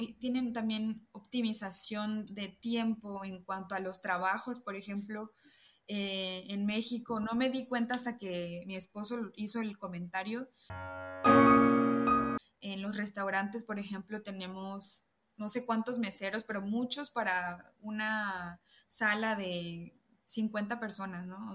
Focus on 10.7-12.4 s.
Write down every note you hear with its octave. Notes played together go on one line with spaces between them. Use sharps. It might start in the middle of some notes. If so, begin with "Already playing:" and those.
Already playing: F#2
A#2 A#3 C#4 D#6
C#6
D#6
D#6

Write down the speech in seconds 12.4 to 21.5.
En los restaurantes, por ejemplo, tenemos no sé cuántos meseros, pero muchos para una sala de 50 personas, ¿no?